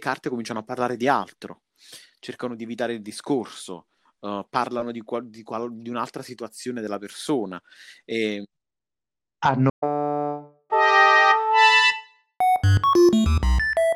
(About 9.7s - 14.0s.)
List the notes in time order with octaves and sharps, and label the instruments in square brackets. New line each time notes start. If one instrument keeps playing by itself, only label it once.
[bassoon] D3
[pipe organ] G4 D#5 [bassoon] A4
[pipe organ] A5 B5
[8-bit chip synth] F#5
G2
C#6
F4
A3
D#2
B1
A6
E5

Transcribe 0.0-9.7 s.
carte cominciano a parlare di altro, cercano di evitare il discorso. Uh, parlano di, qual- di, qual- di, un'altra situazione della persona. E hanno